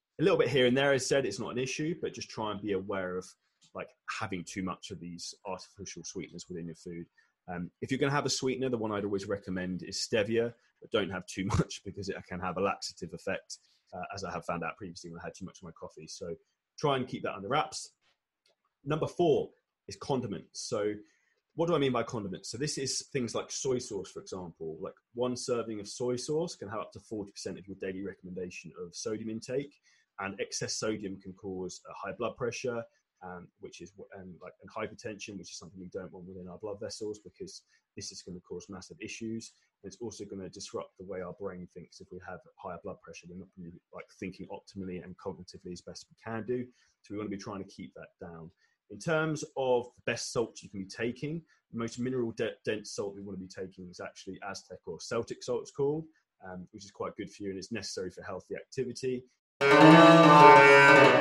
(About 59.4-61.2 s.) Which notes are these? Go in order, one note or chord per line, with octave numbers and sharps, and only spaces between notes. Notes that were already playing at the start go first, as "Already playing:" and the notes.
C#3
D3
D#3
E3
D3
C#3
C#3
D3
C3
B2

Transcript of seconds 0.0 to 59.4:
A little bit here and there, as said, it's not an issue, but just try and be aware of like having too much of these artificial sweeteners within your food. Um, if you're going to have a sweetener, the one I'd always recommend is stevia, but don't have too much because it can have a laxative effect, uh, as I have found out previously when I had too much of my coffee. So try and keep that under wraps. Number four is condiments. So what do I mean by condiments? So this is things like soy sauce, for example. Like one serving of soy sauce can have up to 40% of your daily recommendation of sodium intake, and excess sodium can cause a high blood pressure, um, which is and like and hypertension, which is something we don't want within our blood vessels because this is going to cause massive issues. And it's also going to disrupt the way our brain thinks. If we have higher blood pressure, we're not be like thinking optimally and cognitively as best we can do. So we want to be trying to keep that down. In terms of the best salts you can be taking, the most mineral dense salt we want to be taking is actually Aztec or Celtic salt, it's called, um, which is quite good for you and it's necessary for healthy activity.